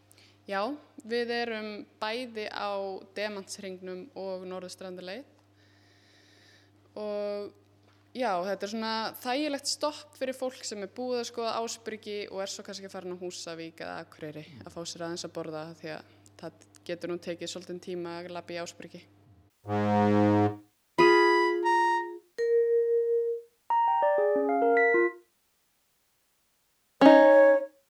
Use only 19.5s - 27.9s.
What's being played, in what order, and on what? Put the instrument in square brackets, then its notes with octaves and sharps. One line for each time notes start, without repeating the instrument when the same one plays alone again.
[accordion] G#2
[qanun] F4 G#4 [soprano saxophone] B5
[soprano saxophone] A#5
[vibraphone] A#4
[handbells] A#5
G5
D5
G#4
C#4
F5
A#4
B6
F4
[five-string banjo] C#4 D#4 [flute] C#5